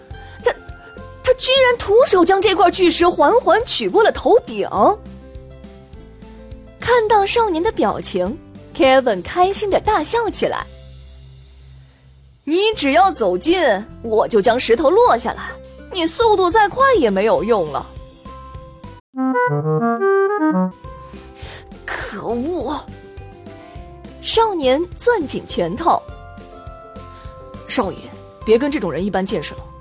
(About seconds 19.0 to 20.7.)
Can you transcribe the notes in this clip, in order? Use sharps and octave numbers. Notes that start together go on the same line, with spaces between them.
C4
B4
D3
D#3
A#3
G4
G#4
D#4
F#3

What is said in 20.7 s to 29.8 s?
可恶！少年攥紧拳头。少爷，别跟这种人一般见识了。